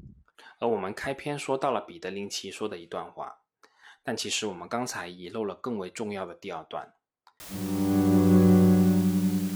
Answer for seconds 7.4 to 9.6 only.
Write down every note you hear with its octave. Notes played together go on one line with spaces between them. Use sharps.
G2 F#3